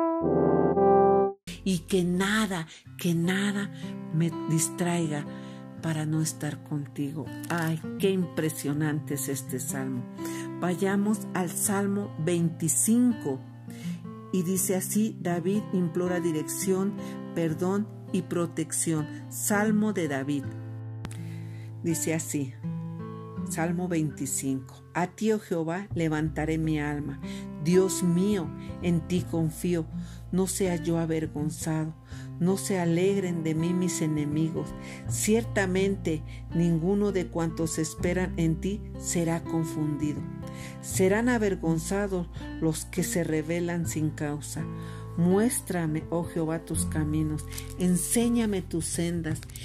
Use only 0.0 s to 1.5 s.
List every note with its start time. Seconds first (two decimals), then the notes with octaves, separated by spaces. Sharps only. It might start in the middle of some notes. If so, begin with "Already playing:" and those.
Already playing: E4
0.22 E2 D3 F3 C4 G4
0.73 F2 C3 G3 C4 G4